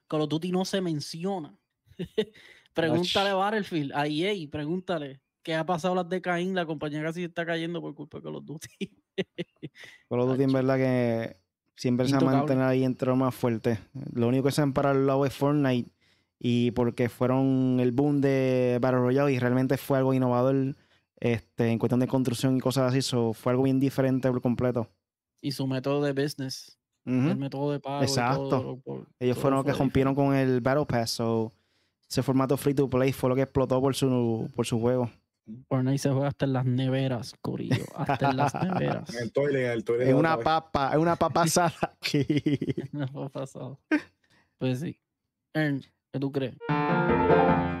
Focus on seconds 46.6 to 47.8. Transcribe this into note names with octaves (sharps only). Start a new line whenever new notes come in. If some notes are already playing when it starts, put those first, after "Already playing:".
Already playing: A#4
D3
F3 A#3
F2 A#4
A4
D3 F3 C4 F4 A#4
G5
F2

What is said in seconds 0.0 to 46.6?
Call of Duty no se menciona. pregúntale a Battlefield, a EA, pregúntale. ¿Qué ha pasado las de Caín? La compañía casi está cayendo por culpa de Call of Duty. Call of Duty en verdad que siempre se va a Intocable. mantener ahí entre los más fuertes. Lo único que se han parado al lado es Fortnite y porque fueron el boom de Battle Royale y realmente fue algo innovador este, en cuestión de construcción y cosas así. So, fue algo bien diferente por completo. y su método de business, Ujú. el método de pago. y Exacto. todo, por- Ellos todo fueron los que rompieron con el Battle Pass. So, ese formato free to play fue lo que explotó por su, por su juego. Fortnite se juega hasta en las neveras, Corillo. Hasta en las neveras. En el toilet, en el toilet. Es una papa, es una papa asada aquí. No fue pasado. Pues sí. Ern, ¿qué tú crees?